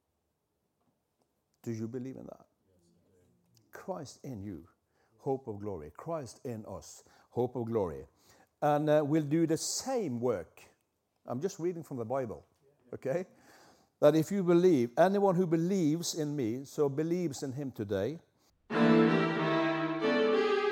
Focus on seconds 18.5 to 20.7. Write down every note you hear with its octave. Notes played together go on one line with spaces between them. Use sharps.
D3 E3 A3 A#3 E4 A5
E4 G4 A#4
D#3 E4
G#3 B3 C#4 A4 D5
G4 G#4